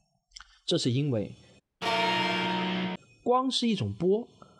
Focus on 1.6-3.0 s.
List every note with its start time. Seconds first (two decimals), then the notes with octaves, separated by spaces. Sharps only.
1.82 F#3 A3 A#3 D#4 F4 A#4